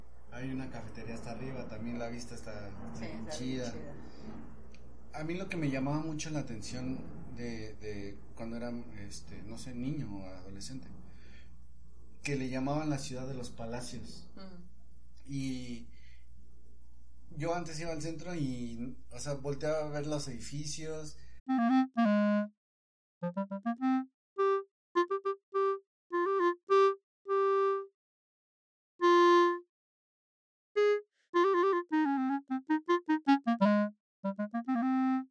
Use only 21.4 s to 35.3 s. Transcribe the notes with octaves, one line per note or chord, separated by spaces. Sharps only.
C4
A#3
C4
A#3
G#3
F3
G3
G3
A#3
C4
G4
F4
G4
G4
G4
F4
G4
F4
G4
G4
F4
G#4
F4
G4
F4
G4
F4
D#4
C#4
C4
C#4
C4
D#4
F4
D#4
C#4
A#3
G3
G#3
G3
G#3
A#3
C4
A#3
C4